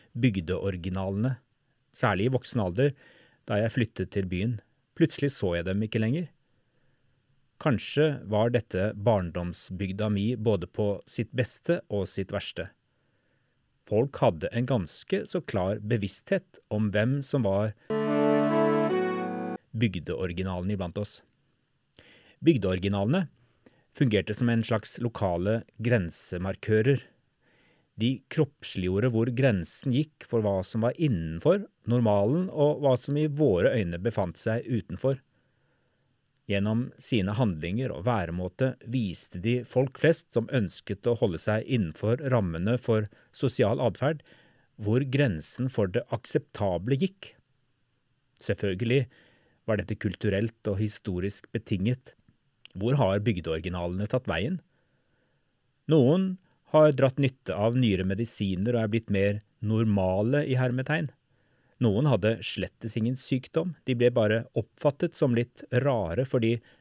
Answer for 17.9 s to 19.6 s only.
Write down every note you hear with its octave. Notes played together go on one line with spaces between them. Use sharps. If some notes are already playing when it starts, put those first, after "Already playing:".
Already playing: D3 A3
D4
E4
A2 F#3 B3 F#4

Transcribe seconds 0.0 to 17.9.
bygdeoriginalene, særlig i voksen alder, da jeg flyttet til byen. Plutselig så jeg dem ikke lenger. Kanskje var dette barndomsbygda mi både på sitt beste og sitt verste. Folk hadde en ganske så klar bevissthet om hvem som var